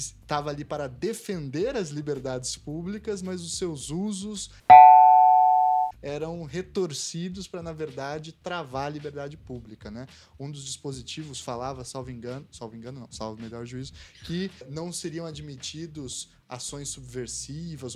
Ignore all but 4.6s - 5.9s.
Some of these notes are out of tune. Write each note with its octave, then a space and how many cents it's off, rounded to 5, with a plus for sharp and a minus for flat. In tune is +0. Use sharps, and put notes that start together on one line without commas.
F#5 +0 A5 +0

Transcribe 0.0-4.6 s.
estava ali para defender as liberdades públicas, mas os seus usos